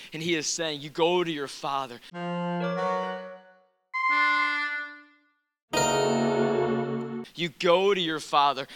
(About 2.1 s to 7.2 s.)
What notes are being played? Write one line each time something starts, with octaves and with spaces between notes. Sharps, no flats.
F3
A#4 C#5 D6
F#3 F#4 B4
C#5 F#6
C6
D4
E2 C#3 A#3 D#4 F#4 A4 A#4